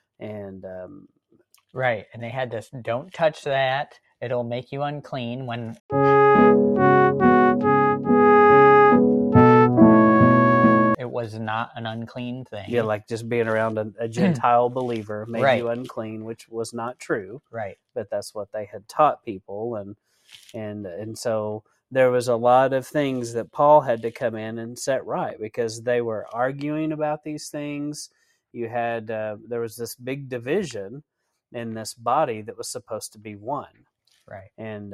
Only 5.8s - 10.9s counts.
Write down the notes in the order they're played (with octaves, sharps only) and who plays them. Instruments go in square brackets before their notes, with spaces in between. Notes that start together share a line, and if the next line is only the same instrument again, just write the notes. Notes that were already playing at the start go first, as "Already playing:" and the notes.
[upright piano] C#3 [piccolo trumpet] G#4
[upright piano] G#3 B3
[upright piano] C#3 [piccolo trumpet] F#4
[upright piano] G#3 B3 [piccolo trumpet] F#4
[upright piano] C#3 [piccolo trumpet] G#4
[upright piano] G#3 B3 [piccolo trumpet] G#4
[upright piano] C#3
G#3 B3
[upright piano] B2 [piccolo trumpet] A4
[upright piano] A3 E4 [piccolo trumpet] C#5
[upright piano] B2
A3 E4